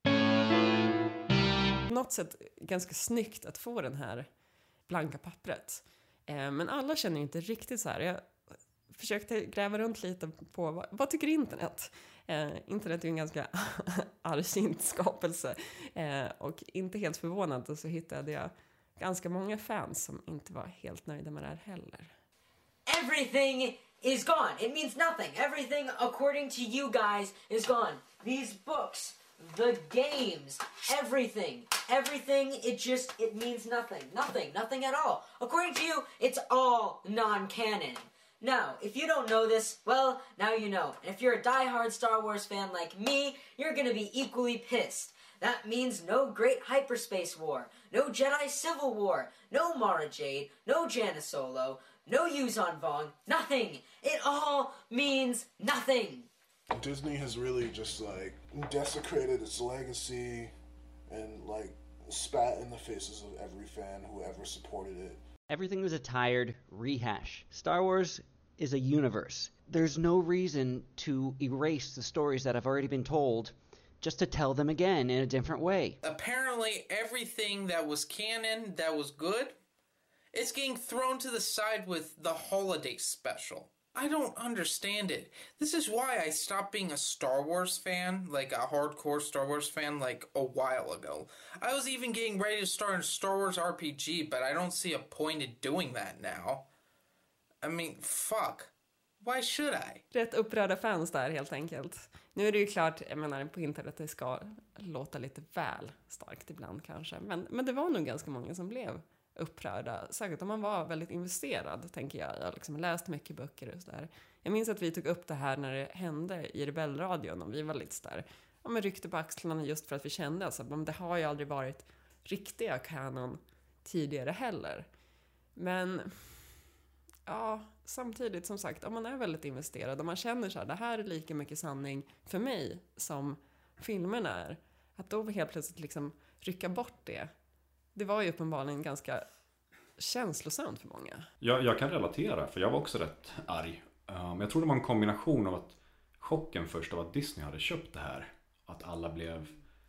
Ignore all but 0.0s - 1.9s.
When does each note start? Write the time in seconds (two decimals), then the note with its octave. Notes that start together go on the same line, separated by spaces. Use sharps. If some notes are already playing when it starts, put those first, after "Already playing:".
0.06 A2 C#4
0.50 E4 F4 B4
1.30 C2 G3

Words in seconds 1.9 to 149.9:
något sätt ganska snyggt att få den här blanka pappret. Eh, men alla känner ju inte riktigt så här. Jag försökte gräva runt lite på vad, vad tycker internet? Eh, internet är ju en ganska argsint skapelse eh, och inte helt förvånande så hittade jag ganska många fans som inte var helt nöjda med det här heller. Everything is gone. It means nothing. Everything, according to you guys, is gone. These books, the games, everything, everything, it just, it means nothing. Nothing, nothing at all. According to you, it's all non-canon. Now, if you don't know this, well, now you know. And if you're a die-hard Star Wars fan like me, you're gonna be equally pissed. That means no Great Hyperspace War, no Jedi Civil War, no Mara Jade, no Jaina Solo, no Yuzon Vong, nothing. It all means nothing. Disney has really just like desecrated its legacy and like spat in the faces of every fan who ever supported it. Everything was a tired rehash. Star Wars is a universe. There's no reason to erase the stories that have already been told just to tell them again in a different way. apparently everything that was canon that was good it's getting thrown to the side with the holiday special i don't understand it this is why i stopped being a star wars fan like a hardcore star wars fan like a while ago i was even getting ready to start a star wars rpg but i don't see a point in doing that now i mean fuck why should i Rätt upprörda fans där helt enkelt. Nu är det ju klart, jag menar på internet, det ska låta lite väl starkt ibland kanske. Men, men det var nog ganska många som blev upprörda. Särskilt om man var väldigt investerad, tänker jag. Jag har liksom läst mycket böcker och sådär. Jag minns att vi tog upp det här när det hände i Rebellradion och vi var lite sådär, ja men ryckte på axlarna just för att vi kände alltså, men det har ju aldrig varit riktiga kanon tidigare heller. Men Ja, samtidigt som sagt, om man är väldigt investerad och man känner så här, det här är lika mycket sanning för mig som filmerna är. Att då helt plötsligt liksom rycka bort det, det var ju uppenbarligen ganska känslosamt för många. Jag, jag kan relatera, för jag var också rätt arg. Men jag tror det var en kombination av att chocken först av att Disney hade köpt det här. Att alla blev,